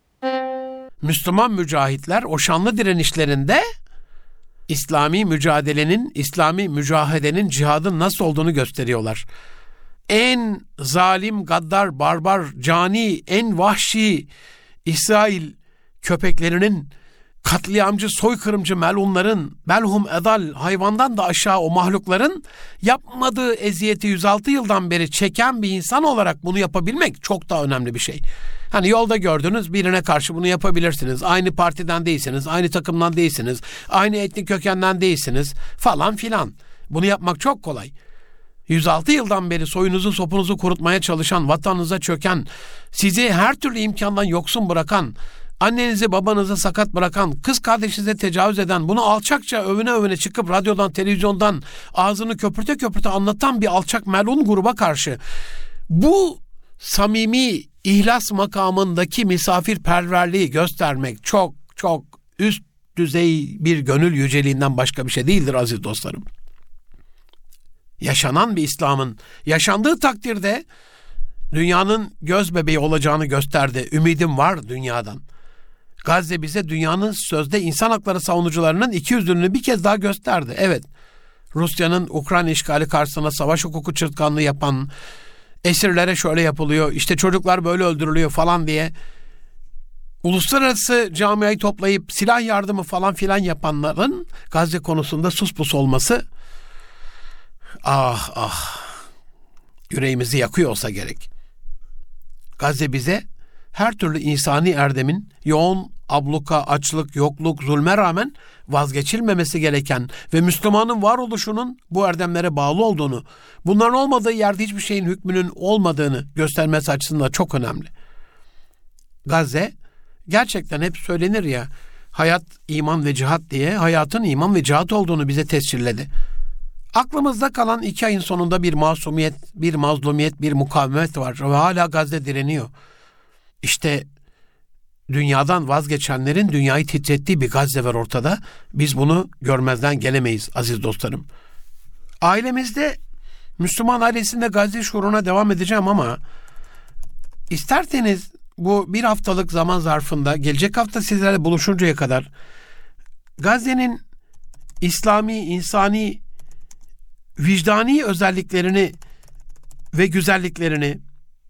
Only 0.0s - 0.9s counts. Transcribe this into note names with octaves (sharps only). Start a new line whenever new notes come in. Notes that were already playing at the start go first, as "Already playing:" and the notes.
C4